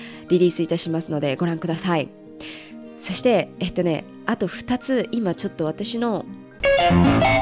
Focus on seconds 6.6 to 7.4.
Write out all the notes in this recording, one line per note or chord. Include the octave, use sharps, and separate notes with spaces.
C#5
C5 F5
F2
A2 C#4
E5 G5